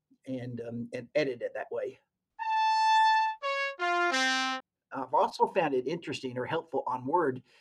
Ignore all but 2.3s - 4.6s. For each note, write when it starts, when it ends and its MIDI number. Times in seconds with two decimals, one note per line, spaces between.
2.40 3.30 81
3.42 3.69 73
3.79 4.08 65
4.10 4.53 60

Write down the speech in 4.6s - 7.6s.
I've also found it interesting or helpful on Word